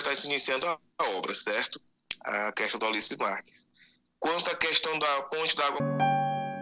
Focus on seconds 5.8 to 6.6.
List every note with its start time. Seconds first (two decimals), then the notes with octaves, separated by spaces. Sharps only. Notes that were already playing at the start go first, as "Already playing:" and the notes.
Already playing: D3 G3 A#3 C#4 C#5
6.00 G5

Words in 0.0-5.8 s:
estar se iniciando a obra, certo? A questão da Ulisses Marques. Quanto à questão da ponte da água